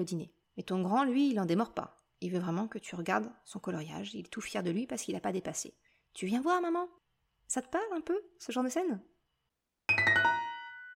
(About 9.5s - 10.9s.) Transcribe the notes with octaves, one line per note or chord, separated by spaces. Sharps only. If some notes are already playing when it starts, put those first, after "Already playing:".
D#7
B6
A#6
F#6
A#5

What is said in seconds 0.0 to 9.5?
dîner. Mais ton grand, lui, il en démord pas. Il veut vraiment que tu regardes son coloriage, il est tout fier de lui parce qu'il n'a pas dépassé. Tu viens voir, maman? Ça te parle un peu, ce genre de scène?